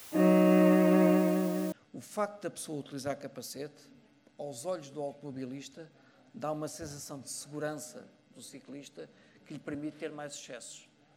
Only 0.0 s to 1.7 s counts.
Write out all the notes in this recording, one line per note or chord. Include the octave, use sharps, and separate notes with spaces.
F#3 D#4